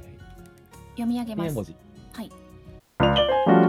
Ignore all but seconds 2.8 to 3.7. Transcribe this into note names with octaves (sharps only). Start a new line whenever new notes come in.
C#2 F4 D5 F7
D5 F#7 G7
C5 G#5
F3 G3 A3 C#4 F4 F#4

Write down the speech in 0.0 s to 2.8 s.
読み上げます名文。字。はい。